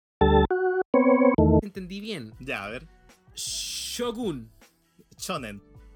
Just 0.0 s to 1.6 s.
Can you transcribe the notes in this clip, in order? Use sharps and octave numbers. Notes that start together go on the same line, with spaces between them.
D2 G3 A4 A5
F#4
B3 C4 C#5
E2 D#3 A3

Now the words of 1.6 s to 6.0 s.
entendí bien. Ya, a ver. Shogun. Shonen.